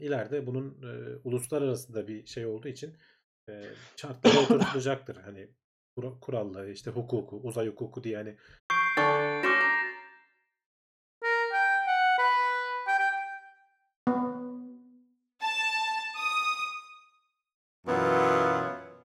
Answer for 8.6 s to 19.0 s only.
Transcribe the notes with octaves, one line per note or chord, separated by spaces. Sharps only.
C#6 G6 C7 D7
D3 D4 A4 D5 C#6 A6
A3 C#4 F#4 D6 A#6 E7
A#5
A#4
G5
F#5
B4
G5
G5
B3
A5
D#6
F#2 B2 E3 F#3 B3 F4